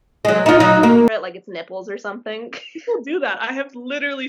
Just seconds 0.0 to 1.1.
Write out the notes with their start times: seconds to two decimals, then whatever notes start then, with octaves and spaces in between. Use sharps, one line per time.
0.25 F#3 G#3
0.46 D#4 F4
0.60 F#3 D#4
0.83 A#3